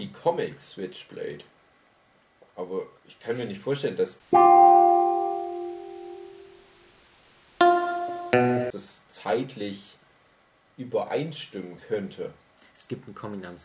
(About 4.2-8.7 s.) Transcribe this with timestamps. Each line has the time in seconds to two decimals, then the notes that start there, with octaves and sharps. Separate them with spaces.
4.33 F4 G4
7.61 F4
8.33 B2